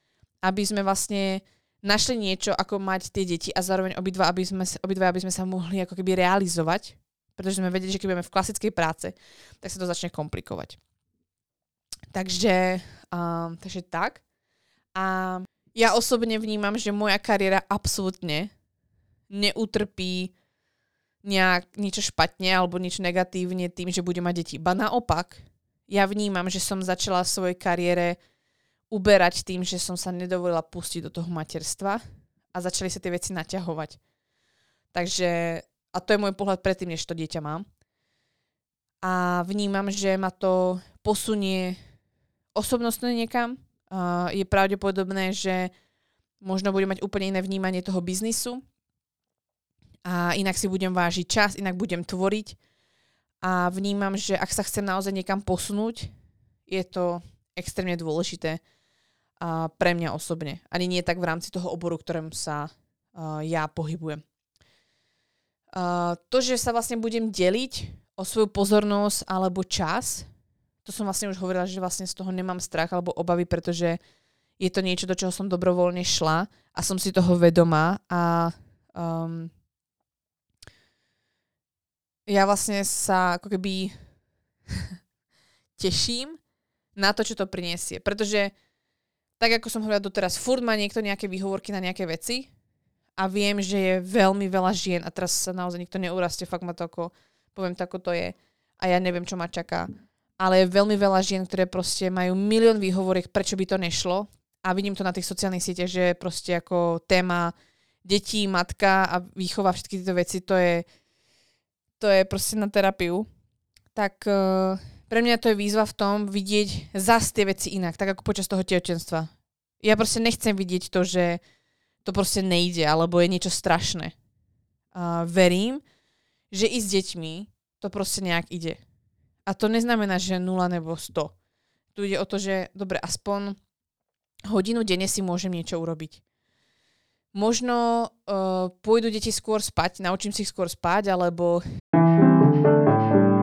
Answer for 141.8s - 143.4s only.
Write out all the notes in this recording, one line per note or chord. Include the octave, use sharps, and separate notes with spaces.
E3
G3 C4
D3
A3 D4 A4
A2
G3 D4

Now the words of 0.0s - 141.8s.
Aby sme vlastne našli niečo, ako mať tie deti a zároveň obidva, aby sme, obidva, aby sme sa mohli ako keby realizovať pretože sme vedeli, že keď budeme v klasickej práce, tak sa to začne komplikovať. Takže, um, takže tak. A ja osobne vnímam, že moja kariéra absolútne neutrpí nejak niečo špatne alebo niečo negatívne tým, že budem mať deti. Ba naopak, ja vnímam, že som začala svojej kariére uberať tým, že som sa nedovolila pustiť do toho materstva a začali sa tie veci naťahovať. Takže a to je môj pohľad predtým, než to dieťa mám. A vnímam, že ma to posunie osobnostne niekam. Uh, je pravdepodobné, že možno budem mať úplne iné vnímanie toho biznisu a inak si budem vážiť čas, inak budem tvoriť a vnímam, že ak sa chcem naozaj niekam posunúť, je to extrémne dôležité uh, pre mňa osobne. Ani nie tak v rámci toho oboru, ktorým sa uh, ja pohybujem. Uh, to, že sa vlastne budem deliť o svoju pozornosť alebo čas, to som vlastne už hovorila, že vlastne z toho nemám strach alebo obavy, pretože je to niečo, do čoho som dobrovoľne šla a som si toho vedomá a um, ja vlastne sa ako keby teším na to, čo to priniesie. Pretože tak ako som hovorila doteraz, furt má niekto nejaké výhovorky na nejaké veci a viem, že je veľmi veľa žien a teraz sa naozaj nikto neurastie, fakt ma to ako, poviem to ako to je a ja neviem, čo ma čaká. Ale je veľmi veľa žien, ktoré proste majú milión výhovoriek, prečo by to nešlo a vidím to na tých sociálnych sieťach, že proste ako téma detí, matka a výchova, všetky tieto veci, to je, to je proste na terapiu. Tak uh, pre mňa to je výzva v tom vidieť zase tie veci inak, tak ako počas toho tehotenstva. Ja proste nechcem vidieť to, že to proste nejde, alebo je niečo strašné. Uh, verím, že i s deťmi to proste nejak ide. A to neznamená, že 0 nebo 100. Tu ide o to, že dobre, aspoň hodinu denne si môžem niečo urobiť. Možno uh, pôjdu deti skôr spať, naučím si ich skôr spať, alebo